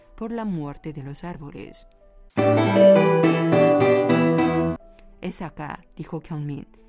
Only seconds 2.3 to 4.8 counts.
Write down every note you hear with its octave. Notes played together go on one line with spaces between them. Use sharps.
A2 D4 G4
E4 A4
G3
A4 D5
E3 G4 B4
E3 E4 A4
B2 D4 G4
B2 D4 G4
E3 B3 E4
E2 B3 E4